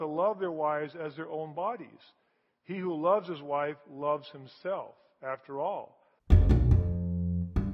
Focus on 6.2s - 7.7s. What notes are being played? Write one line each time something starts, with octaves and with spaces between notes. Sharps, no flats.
F#1 F2
B1 A#2
F2
G2